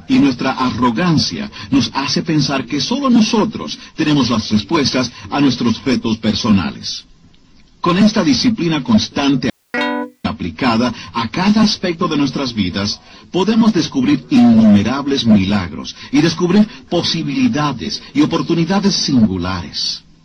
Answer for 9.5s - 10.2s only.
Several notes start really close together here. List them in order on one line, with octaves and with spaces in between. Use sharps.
B3 D4 B4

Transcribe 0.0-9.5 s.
y nuestra arrogancia nos hace pensar que solo nosotros tenemos las respuestas a nuestros retos personales. Con esta disciplina constante